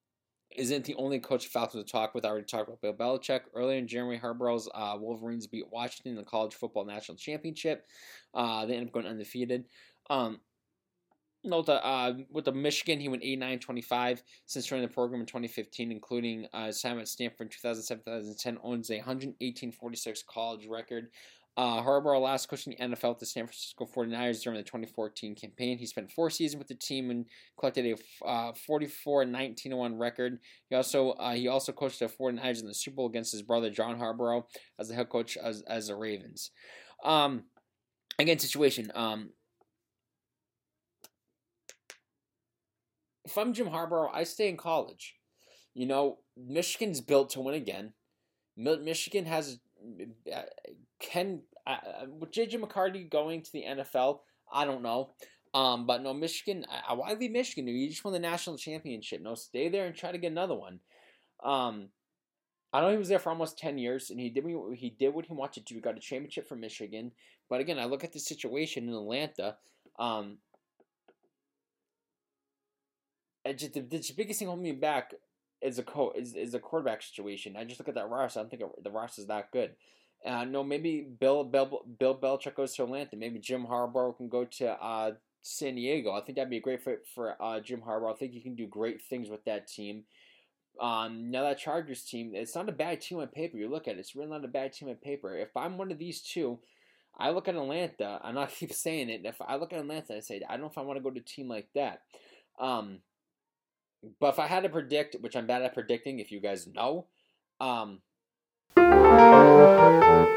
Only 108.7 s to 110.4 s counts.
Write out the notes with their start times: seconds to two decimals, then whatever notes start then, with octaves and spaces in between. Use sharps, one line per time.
108.77 F4
108.85 D2
108.92 G4
109.04 A4
109.09 A#3
109.18 A#4
109.32 D3 C5
109.56 G3
109.78 E3 A#4
110.01 E2 A4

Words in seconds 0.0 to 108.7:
isn't the only coach Falcons to talk with. I already talked about Bill Belichick. Earlier in January, Harbaugh's uh, Wolverines beat Washington in the College Football National Championship. Uh, they ended up going undefeated. Um, note that uh, with the Michigan, he went 89 25 since joining the program in 2015, including uh, his time at Stanford in 2007 2010, owns a 118 46 college record. Uh, Harbaugh last coaching the NFL with the San Francisco 49ers during the 2014 campaign. He spent four seasons with the team and collected a uh, 44 19 1 record. He also uh, he also coached the 49ers in the Super Bowl against his brother John Harbaugh as the head coach as, as the Ravens. Um, again, situation. Um, if I'm Jim Harbaugh, I stay in college. You know, Michigan's built to win again. Michigan has can uh, with JJ McCarthy going to the NFL. I don't know. Um, but no, Michigan. I, why leave Michigan? You just won the national championship. No, stay there and try to get another one. Um, I know he was there for almost ten years, and he did he did what he wanted to. He got a championship for Michigan. But again, I look at the situation in Atlanta. Um, just, the, the biggest thing holding me back is a co is, is a quarterback situation. I just look at that roster. I don't think the roster is that good. Uh, no, maybe Bill Bill Bill Belichick goes to Atlanta. Maybe Jim Harbaugh can go to uh, San Diego. I think that'd be a great fit for uh, Jim Harbaugh. I think he can do great things with that team. Um, now that Chargers team, it's not a bad team on paper. You look at it; it's really not a bad team on paper. If I'm one of these two, I look at Atlanta, and I keep saying it. If I look at Atlanta, I say I don't know if I want to go to a team like that. Um, but if I had to predict, which I'm bad at predicting, if you guys know, um,